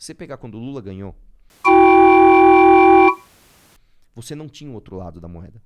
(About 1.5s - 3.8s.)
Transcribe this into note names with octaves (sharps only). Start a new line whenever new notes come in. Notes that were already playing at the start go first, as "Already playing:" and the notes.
E4 F#4 G5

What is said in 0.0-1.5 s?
Você pegar quando o Lula ganhou,